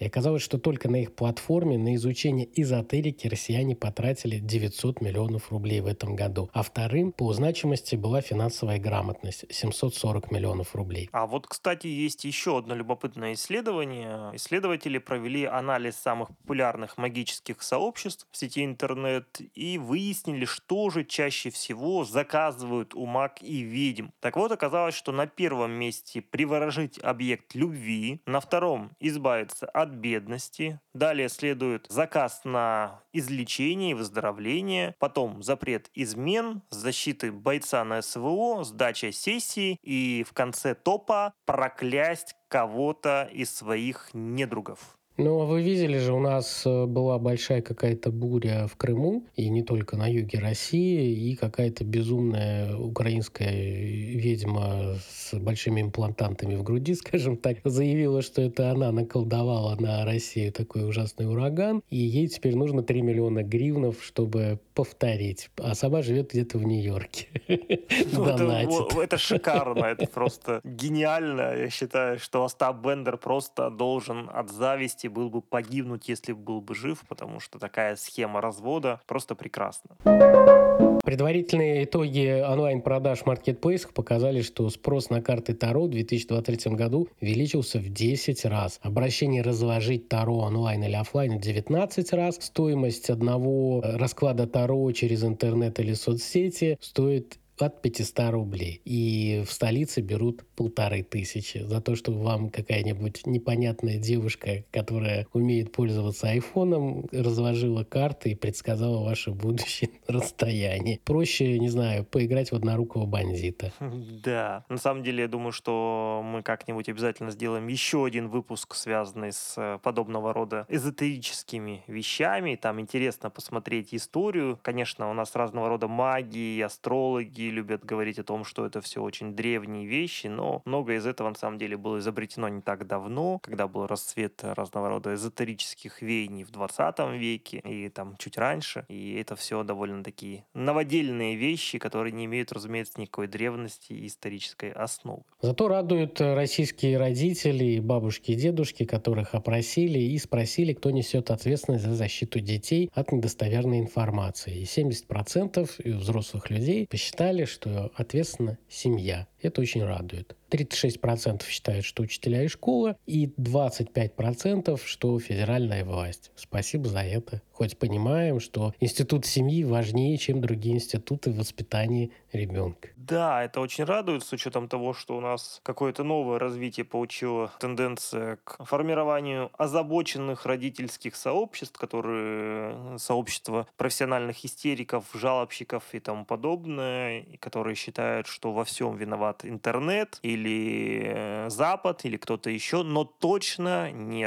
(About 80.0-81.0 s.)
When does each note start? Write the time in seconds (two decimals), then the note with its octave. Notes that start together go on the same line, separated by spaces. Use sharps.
80.06 G#3 C4 E4 D#5
80.20 C#5
80.34 C5
80.47 C#5
80.80 A3 C#4 E4